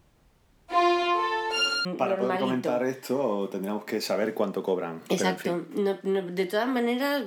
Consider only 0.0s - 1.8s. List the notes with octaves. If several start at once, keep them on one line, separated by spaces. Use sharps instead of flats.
F4
A4
F6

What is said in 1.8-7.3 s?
poder normalito. comentar esto tendríamos que saber cuánto cobran. En Exacto. fin. No- no- de todas maneras,